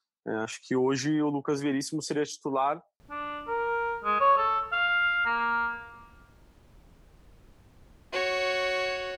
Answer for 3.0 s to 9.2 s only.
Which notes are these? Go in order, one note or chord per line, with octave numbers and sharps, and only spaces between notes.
D4
A#4
G#3
C#5
A4
F5
A#3
F#4 C#5